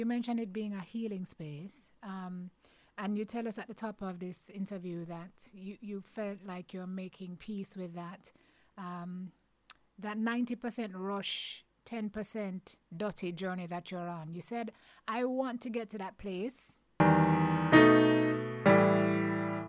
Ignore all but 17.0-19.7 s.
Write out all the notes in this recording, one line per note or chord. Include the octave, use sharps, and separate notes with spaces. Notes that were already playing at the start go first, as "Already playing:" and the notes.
Already playing: E2 D#3 G3
B2 A3 D#4 D#5
A2 E3 G3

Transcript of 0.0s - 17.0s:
you mentioned it being a healing space, um, and you tell us at the top of this interview that you, you felt like you're making peace with that, um, that ninety percent rush 10% Dutty journey that you're on. You said, I want to get to that place,